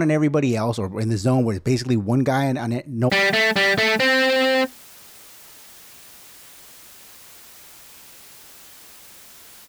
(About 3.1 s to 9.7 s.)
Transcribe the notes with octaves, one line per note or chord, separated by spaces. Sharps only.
G3
A3
G3
A3
C4